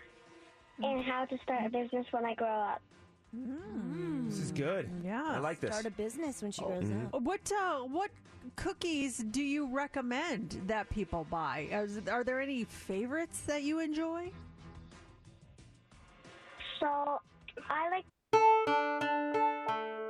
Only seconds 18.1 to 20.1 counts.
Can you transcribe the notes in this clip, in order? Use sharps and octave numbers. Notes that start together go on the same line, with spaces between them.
A4
D4
D4
A4
A3